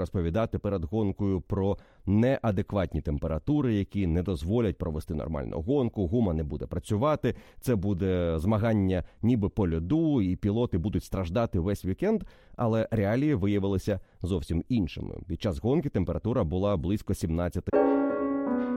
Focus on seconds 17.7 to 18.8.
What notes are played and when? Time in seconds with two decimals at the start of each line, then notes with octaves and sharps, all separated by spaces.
17.73 C#4 E4 G#4 B4 D5 G5
18.10 C#4
18.46 B3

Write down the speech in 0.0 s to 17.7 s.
розповідати перед гонкою про неадекватні температури, які не дозволять провести нормальну гонку. Гума не буде працювати. Це буде змагання, ніби по льоду, і пілоти будуть страждати весь вікенд. Але реалії виявилися зовсім іншими. Під час гонки температура була близько 17